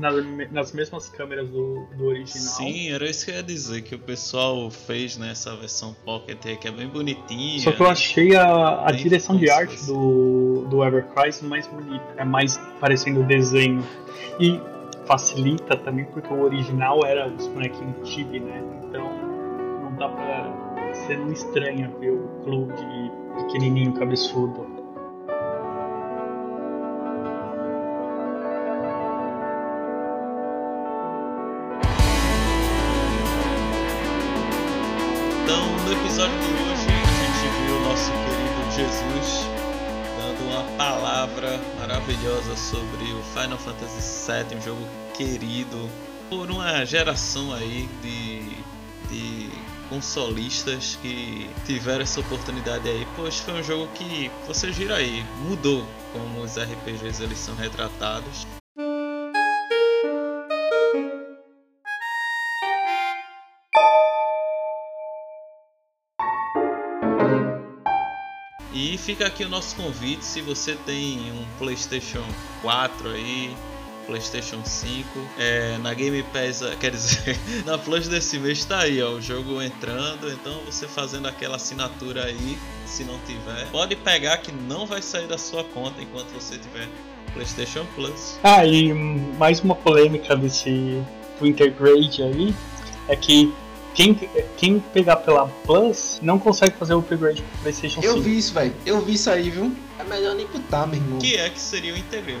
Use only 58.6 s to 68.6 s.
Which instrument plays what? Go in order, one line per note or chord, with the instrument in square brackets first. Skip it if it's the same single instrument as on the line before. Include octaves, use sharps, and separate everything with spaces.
[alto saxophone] D4
G#5
A#4
D4
D#5
A#4
C#4
[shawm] G#5
A#5
[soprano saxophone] G5
[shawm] F4
[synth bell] D#5 A5 D7
[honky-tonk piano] A5 C#6 A#6
D4 F4 G#4 F5
A3 C#4 D#4 E4
C3 G#3 D#4 C5
[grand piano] G5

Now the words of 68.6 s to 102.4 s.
E fica aqui o nosso convite, se você tem um PlayStation 4 aí, PlayStation 5, é, na Game Pass, quer dizer, na Plus desse mês está aí, ó, o jogo entrando, então você fazendo aquela assinatura aí, se não tiver, pode pegar que não vai sair da sua conta enquanto você tiver PlayStation Plus. Ah, e mais uma polêmica desse Wintergrade aí é que quem, quem pegar pela Plus não consegue fazer o upgrade pro PlayStation 5. Eu vi isso, velho. Eu vi isso aí, viu? É melhor nem botar, meu irmão. Que é que seria o Integrate?